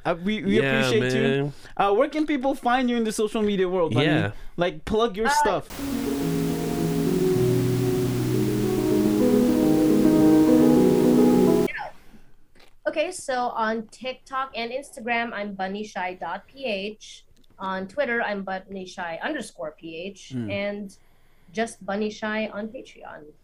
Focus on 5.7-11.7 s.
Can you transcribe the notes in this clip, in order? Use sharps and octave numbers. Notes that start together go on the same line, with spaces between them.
C#4
A#3
G#4
E3
C#4
A#3
G#4
E3
C#4
F#3
F#4
B2
C#4
F#3
F#4
B2
F#4
D#4
G#3
G#3
F#4
D#4
G#3
G#3
B3
G#3
D#4
D#3
B3
G#3
D#4
D#3
D#4
B3
G#4
F#3
D#4
B3
G#4
F#3
E4